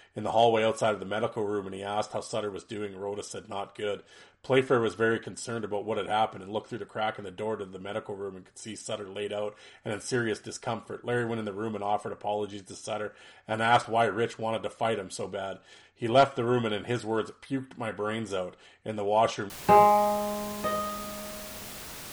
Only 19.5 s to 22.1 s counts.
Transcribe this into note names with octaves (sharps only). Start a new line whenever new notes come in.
G#3
D#5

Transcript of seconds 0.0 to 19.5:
in the hallway outside of the medical room, and he asked how Sutter was doing. Rota said, "Not good." Playfair was very concerned about what had happened and looked through the crack in the door to the medical room and could see Sutter laid out and in serious discomfort. Larry went in the room and offered apologies to Sutter and asked why Rich wanted to fight him so bad. He left the room and, in his words, puked my brains out in the washroom